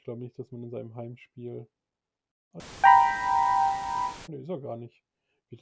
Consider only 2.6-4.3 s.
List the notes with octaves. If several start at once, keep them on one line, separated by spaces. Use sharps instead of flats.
G5 A#5 B5